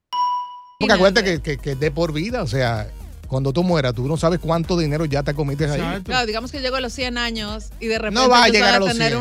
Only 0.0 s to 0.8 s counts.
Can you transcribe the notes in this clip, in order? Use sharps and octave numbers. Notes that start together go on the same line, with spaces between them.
B5